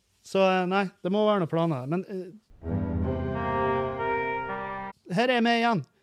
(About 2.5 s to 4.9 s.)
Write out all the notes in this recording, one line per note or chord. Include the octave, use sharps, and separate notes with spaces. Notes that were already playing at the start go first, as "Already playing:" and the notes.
E2 G2
C3
A#3
A#4
G3